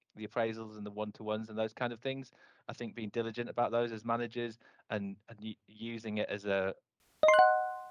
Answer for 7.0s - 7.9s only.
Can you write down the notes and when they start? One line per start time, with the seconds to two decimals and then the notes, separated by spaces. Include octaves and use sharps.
7.23 D#5
7.28 C6
7.34 F#6
7.39 F#5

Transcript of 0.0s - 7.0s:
the appraisals and the one-to-ones and those kind of things, I think being diligent about those as managers and, and using it as a,